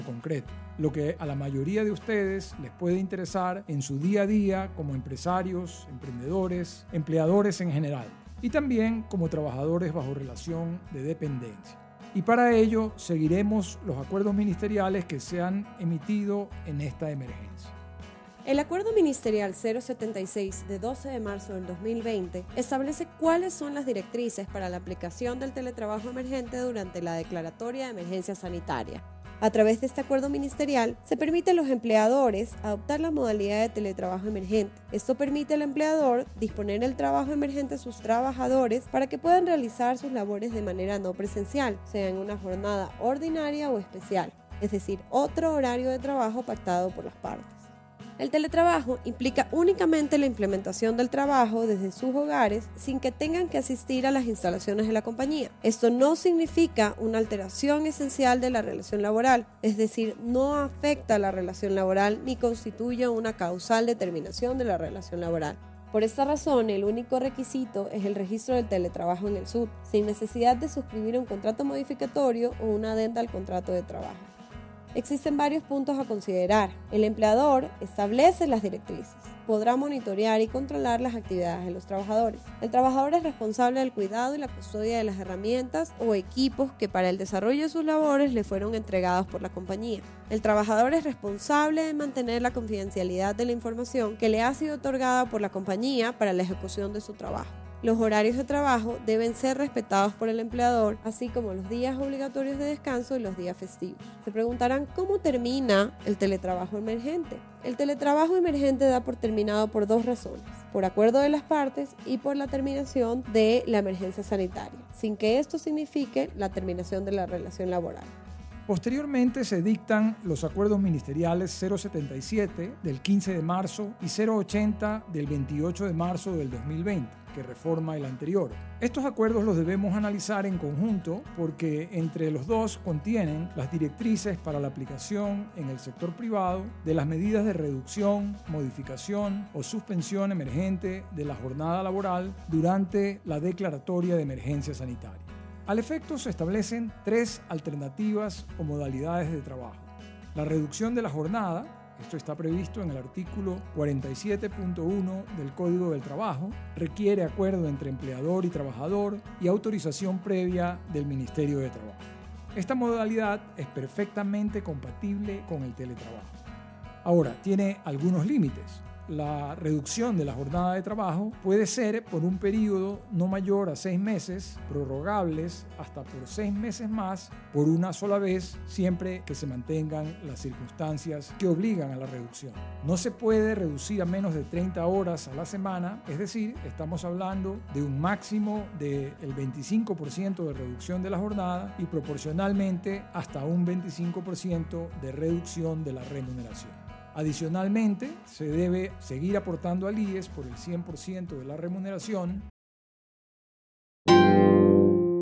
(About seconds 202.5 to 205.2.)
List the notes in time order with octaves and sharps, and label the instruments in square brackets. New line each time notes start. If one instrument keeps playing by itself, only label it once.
[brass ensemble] B1 G2 [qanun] F3 G5 C6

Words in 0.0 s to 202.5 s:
concreto, lo que a la mayoría de ustedes les puede interesar en su día a día como empresarios, emprendedores, empleadores en general y también como trabajadores bajo relación de dependencia y para ello seguiremos los acuerdos ministeriales que se han emitido en esta emergencia. El Acuerdo Ministerial 076 de 12 de marzo del 2020 establece cuáles son las directrices para la aplicación del teletrabajo emergente durante la declaratoria de emergencia sanitaria a través de este acuerdo ministerial, se permite a los empleadores adoptar la modalidad de teletrabajo emergente. Esto permite al empleador disponer el trabajo emergente a sus trabajadores para que puedan realizar sus labores de manera no presencial, sea en una jornada ordinaria o especial, es decir, otro horario de trabajo pactado por las partes. El teletrabajo implica únicamente la implementación del trabajo desde sus hogares sin que tengan que asistir a las instalaciones de la compañía. Esto no significa una alteración esencial de la relación laboral, es decir, no afecta a la relación laboral ni constituye una causal determinación de la relación laboral. Por esta razón, el único requisito es el registro del teletrabajo en el SUD, sin necesidad de suscribir un contrato modificatorio o una adenda al contrato de trabajo. Existen varios puntos a considerar. El empleador establece las directrices. Podrá monitorear y controlar las actividades de los trabajadores. El trabajador es responsable del cuidado y la custodia de las herramientas o equipos que para el desarrollo de sus labores le fueron entregados por la compañía. El trabajador es responsable de mantener la confidencialidad de la información que le ha sido otorgada por la compañía para la ejecución de su trabajo. Los horarios de trabajo deben ser respetados por el empleador, así como los días obligatorios de descanso y los días festivos. Se preguntarán cómo termina el teletrabajo emergente. El teletrabajo emergente da por terminado por dos razones, por acuerdo de las partes y por la terminación de la emergencia sanitaria, sin que esto signifique la terminación de la relación laboral. Posteriormente se dictan los acuerdos ministeriales 077 del 15 de marzo y 080 del 28 de marzo del 2020 que reforma el anterior. Estos acuerdos los debemos analizar en conjunto porque entre los dos contienen las directrices para la aplicación en el sector privado de las medidas de reducción, modificación o suspensión emergente de la jornada laboral durante la declaratoria de emergencia sanitaria. Al efecto se establecen tres alternativas o modalidades de trabajo. La reducción de la jornada, esto está previsto en el artículo 47.1 del Código del Trabajo, requiere acuerdo entre empleador y trabajador y autorización previa del Ministerio de Trabajo. Esta modalidad es perfectamente compatible con el teletrabajo. Ahora, tiene algunos límites la reducción de la jornada de trabajo puede ser por un periodo no mayor a seis meses, prorrogables hasta por seis meses más, por una sola vez, siempre que se mantengan las circunstancias que obligan a la reducción. No se puede reducir a menos de 30 horas a la semana, es decir, estamos hablando de un máximo del 25% de reducción de la jornada y proporcionalmente hasta un 25% de reducción de la remuneración. Adicionalmente, se debe seguir aportando al IES por el 100% de la remuneración